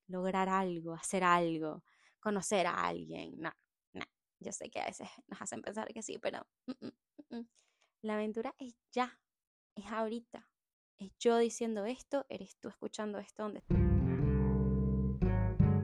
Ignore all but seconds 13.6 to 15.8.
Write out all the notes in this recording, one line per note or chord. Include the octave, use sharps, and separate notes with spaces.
G#1 C#2 G2 F3
F2 C3
C2 D3
G#1 F#3
G2 D3 F#3 G#3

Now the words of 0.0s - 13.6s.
lograr algo, hacer algo, conocer a alguien. No, no. Yo sé que a veces nos hacen pensar que sí, pero mm, mm, mm, la aventura es ya, es ahorita. Es yo diciendo esto, eres tú escuchando esto donde